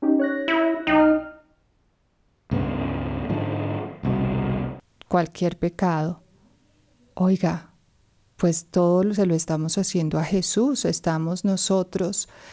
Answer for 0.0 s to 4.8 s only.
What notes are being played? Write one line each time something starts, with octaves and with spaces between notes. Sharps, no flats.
C#4 D#4 G4
C#5 F#6 A#6
E4
B1 D#4 G5
F6
C#2 G2 B3
G#2 D3 F3
G1 C2 B2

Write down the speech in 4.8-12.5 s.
cualquier pecado, oiga, pues todo se lo estamos haciendo a Jesús, estamos nosotros